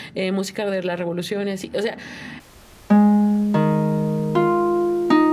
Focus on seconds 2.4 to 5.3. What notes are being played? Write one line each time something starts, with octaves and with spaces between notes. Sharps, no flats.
G#3
D#3
F4
D#4